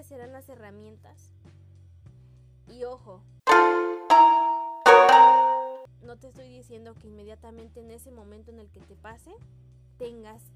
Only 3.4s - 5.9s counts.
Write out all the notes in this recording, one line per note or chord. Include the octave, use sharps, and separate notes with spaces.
F4 A4 C5
E4 A#5
B3 F#4 A#4 C#5
C4 A#5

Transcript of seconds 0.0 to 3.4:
serán las herramientas. Y ojo,